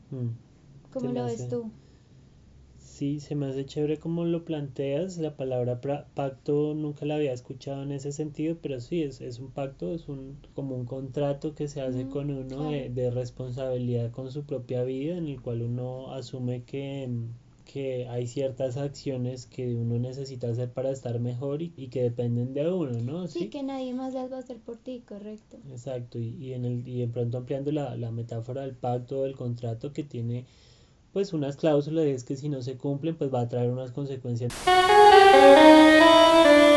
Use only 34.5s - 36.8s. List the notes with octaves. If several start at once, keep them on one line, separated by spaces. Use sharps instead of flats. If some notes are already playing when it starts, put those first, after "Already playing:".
F#4
G#4
G#4
G4
C#4
D#4
E4
D4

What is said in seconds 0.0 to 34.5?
Mm. ¿Cómo lo ves tú? Sí, se me hace chévere como lo planteas. La palabra pacto nunca la había escuchado en ese sentido, pero sí, es, es un pacto, es un, como un contrato que se hace con uno de, responsabilidad con su propia vida, en el cual uno asume que, que hay ciertas acciones que uno necesita hacer para estar mejor y, que dependen de uno, ¿no? Sí, que nadie más las va a hacer por ti, correcto. Exacto, y, y, en el, y de pronto ampliando la, la metáfora del pacto, del contrato que tiene pues unas cláusulas es que si no se cumplen pues va a traer unas consecuencias